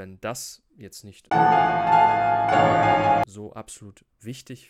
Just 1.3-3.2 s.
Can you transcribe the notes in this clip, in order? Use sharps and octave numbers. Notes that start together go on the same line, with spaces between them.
A1 A2 F3 F#5 A5
F5 G#5
A5
F5 G#5
F#5
A1 G#2 F3 C#5 F5
F5 G#5
G#5